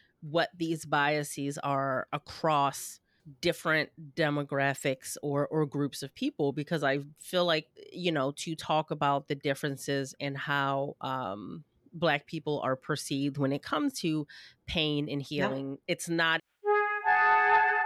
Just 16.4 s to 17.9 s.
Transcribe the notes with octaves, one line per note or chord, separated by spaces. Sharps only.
G#4
G#4 F#5 A5